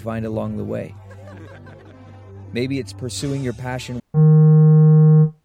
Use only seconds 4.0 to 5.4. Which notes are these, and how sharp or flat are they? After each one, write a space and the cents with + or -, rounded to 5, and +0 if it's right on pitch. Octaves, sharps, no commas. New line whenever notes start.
D#3 -5